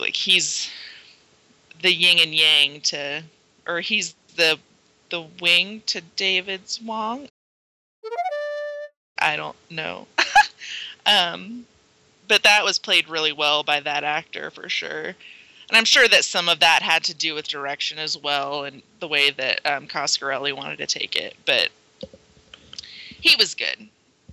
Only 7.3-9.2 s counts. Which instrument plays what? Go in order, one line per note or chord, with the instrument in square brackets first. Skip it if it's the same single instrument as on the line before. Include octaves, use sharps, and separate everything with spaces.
[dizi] A4
A#4
F5
F#5
D5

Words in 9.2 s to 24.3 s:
I don't know. um, but that was played really well by that actor for sure. And I'm sure that some of that had to do with direction as well and the way that um, Coscarelli wanted to take it. But he was good.